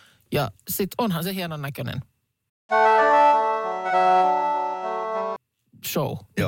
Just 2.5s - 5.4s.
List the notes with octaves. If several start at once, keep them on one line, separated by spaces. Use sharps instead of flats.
A3 F#5
E5
D4 D5
E5
A3
F#3
F#5
F#3 E5
D4
F#3
A3
G3